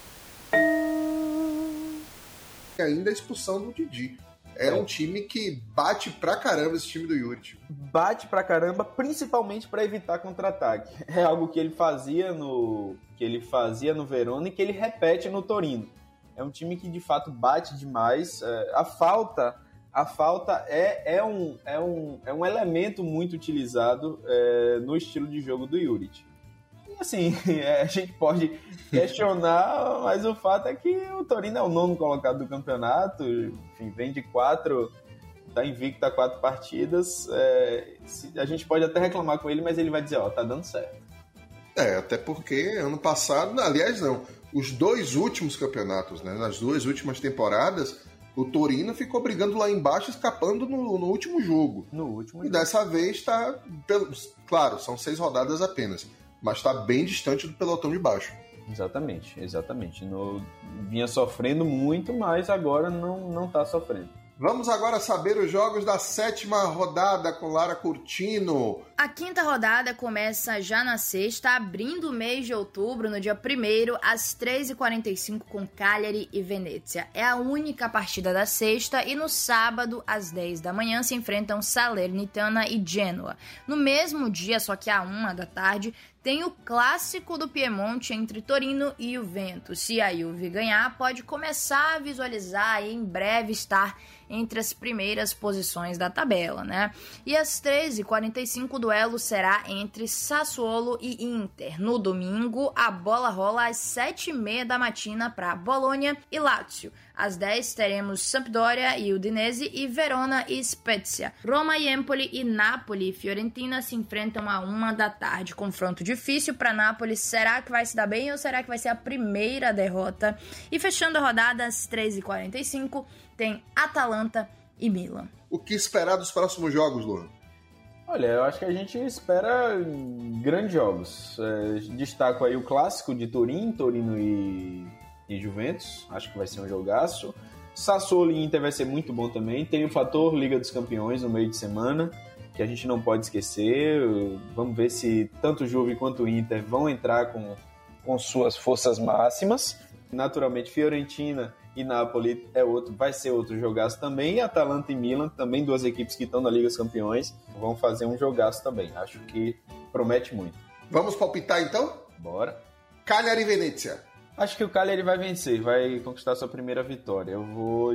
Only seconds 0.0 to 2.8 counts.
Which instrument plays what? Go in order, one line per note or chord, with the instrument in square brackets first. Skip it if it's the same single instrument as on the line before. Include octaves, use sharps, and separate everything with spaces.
[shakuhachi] D#4 [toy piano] E5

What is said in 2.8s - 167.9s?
e ainda a expulsão do Didi. É, é um time que bate pra caramba esse time do Yuri. Bate pra caramba, principalmente para evitar contra-ataque. É algo que ele fazia no que ele fazia no Verona e que ele repete no Torino. É um time que de fato bate demais. É, a falta a falta é, é, um, é, um, é um elemento muito utilizado é, no estilo de jogo do Juric assim, é, a gente pode questionar, mas o fato é que o Torino é o nono colocado do campeonato, enfim, vem de quatro, tá invicto a quatro partidas. É, a gente pode até reclamar com ele, mas ele vai dizer, ó, tá dando certo. É, até porque ano passado, aliás, não, os dois últimos campeonatos, né, nas duas últimas temporadas, o Torino ficou brigando lá embaixo, escapando no, no último jogo. No último. E jogo. dessa vez está, claro, são seis rodadas apenas mas está bem distante do pelotão de baixo. Exatamente, exatamente. No, vinha sofrendo muito, mas agora não não está sofrendo. Vamos agora saber os jogos da sétima rodada com Lara Curtino. A quinta rodada começa já na sexta, abrindo o mês de outubro, no dia 1 às 3h45 com Cagliari e Venezia. É a única partida da sexta e no sábado, às 10 da manhã, se enfrentam Salernitana e Genoa. No mesmo dia, só que à 1 da tarde, tem o clássico do Piemonte entre Torino e Juventus. Se a Juve ganhar, pode começar a visualizar e em breve estar entre as primeiras posições da tabela, né? E às 13h45 do duelo será entre Sassuolo e Inter. No domingo, a bola rola às 7h30 da matina para Bologna e Lazio. Às 10 teremos Sampdoria e Udinese e Verona e Spezia. Roma e Empoli e Napoli e Fiorentina se enfrentam a uma da tarde. Confronto difícil para Napoli. Será que vai se dar bem ou será que vai ser a primeira derrota? E fechando a rodada às 3h45 tem Atalanta e Milan. O que esperar dos próximos jogos, Luan? Olha, eu acho que a gente espera grandes jogos. É, destaco aí o clássico de Turim, Torino e e Juventus. Acho que vai ser um jogaço. Sassuolo e Inter vai ser muito bom também. Tem o fator Liga dos Campeões no meio de semana, que a gente não pode esquecer. Vamos ver se tanto Juve quanto Inter vão entrar com, com suas forças máximas. Naturalmente, Fiorentina e Napoli é outro, vai ser outro jogaço também. E Atalanta e Milan, também duas equipes que estão na Liga dos Campeões, vão fazer um jogaço também. Acho que promete muito. Vamos palpitar então? Bora. Cagliari e Venezia. Acho que o Cagliari vai vencer, vai conquistar sua primeira vitória. Eu vou